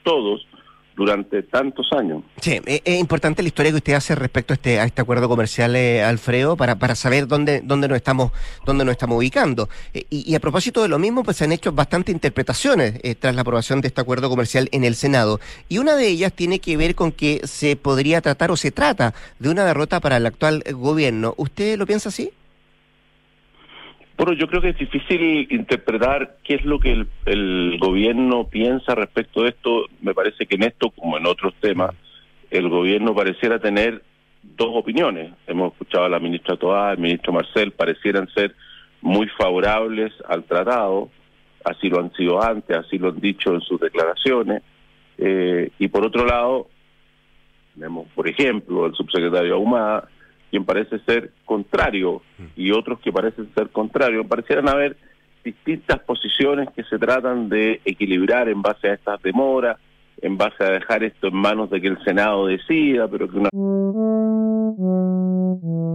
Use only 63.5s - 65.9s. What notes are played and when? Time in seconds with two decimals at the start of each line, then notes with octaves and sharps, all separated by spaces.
63.52 G3
63.94 A3
64.77 F#3
65.62 E3